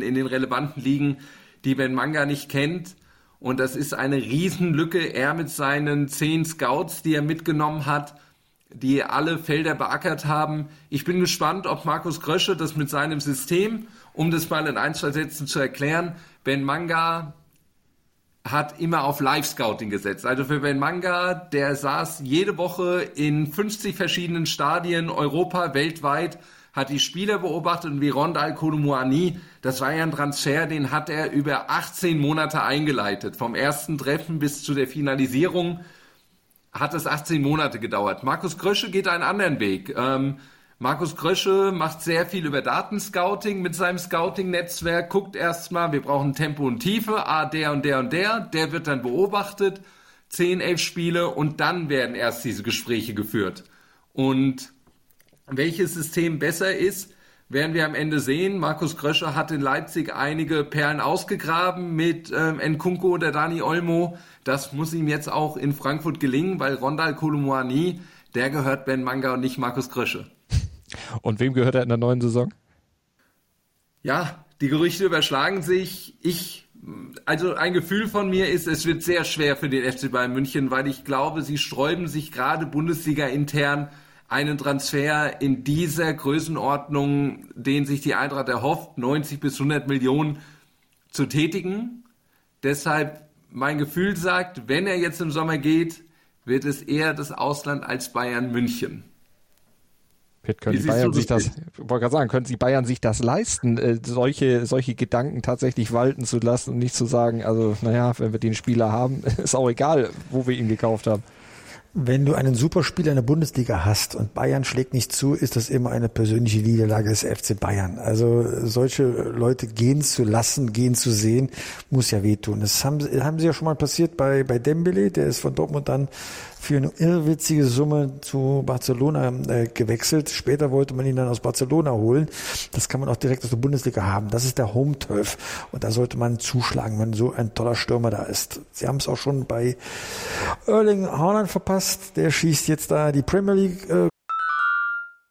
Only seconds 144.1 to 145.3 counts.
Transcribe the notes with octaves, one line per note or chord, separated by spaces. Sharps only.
E6
F#6
D6
F6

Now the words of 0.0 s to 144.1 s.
in den relevanten Ligen, die Ben Manga nicht kennt. Und das ist eine Riesenlücke. Er mit seinen zehn Scouts, die er mitgenommen hat, die alle Felder beackert haben. Ich bin gespannt, ob Markus Krösche das mit seinem System, um das mal in ein, zwei Sätzen zu erklären, Ben Manga hat immer auf Live-Scouting gesetzt. Also für Ben Manga, der saß jede Woche in 50 verschiedenen Stadien Europa, weltweit, hat die Spieler beobachtet und wie Rondal Kolumuani, das war ja ein Transfer, den hat er über 18 Monate eingeleitet. Vom ersten Treffen bis zu der Finalisierung hat es 18 Monate gedauert. Markus Krösche geht einen anderen Weg. Ähm, Markus Krösche macht sehr viel über Datenscouting mit seinem Scouting-Netzwerk, guckt erstmal, wir brauchen Tempo und Tiefe, ah, der und der und der, der wird dann beobachtet, 10, 11 Spiele und dann werden erst diese Gespräche geführt. Und welches System besser ist, werden wir am Ende sehen. Markus Kröscher hat in Leipzig einige Perlen ausgegraben mit ähm, Nkunko oder Dani Olmo. Das muss ihm jetzt auch in Frankfurt gelingen, weil Rondal Kolumuani, der gehört Ben Manga und nicht Markus Krösche. Und wem gehört er in der neuen Saison? Ja, die Gerüchte überschlagen sich. Ich, also ein Gefühl von mir ist, es wird sehr schwer für den FC Bayern München, weil ich glaube, sie sträuben sich gerade Bundesliga intern einen Transfer in dieser Größenordnung, den sich die Eintracht erhofft, 90 bis 100 Millionen zu tätigen. Deshalb mein Gefühl sagt, wenn er jetzt im Sommer geht, wird es eher das Ausland als Bayern München. Pitt, können die Bayern sich das, wollte gerade sagen, können Sie Bayern sich das leisten, äh, solche, solche Gedanken tatsächlich walten zu lassen und nicht zu sagen, also, naja, wenn wir den Spieler haben, ist auch egal, wo wir ihn gekauft haben. Wenn du einen Superspieler in der Bundesliga hast und Bayern schlägt nicht zu, ist das immer eine persönliche Niederlage des FC Bayern. Also solche Leute gehen zu lassen, gehen zu sehen, muss ja wehtun. Das haben, haben sie ja schon mal passiert bei, bei Dembele, der ist von Dortmund dann für eine irrwitzige Summe zu Barcelona äh, gewechselt. Später wollte man ihn dann aus Barcelona holen. Das kann man auch direkt aus der Bundesliga haben. Das ist der Home-Turf. Und da sollte man zuschlagen, wenn so ein toller Stürmer da ist. Sie haben es auch schon bei Erling Haaland verpasst. Der schießt jetzt da die Premier League äh,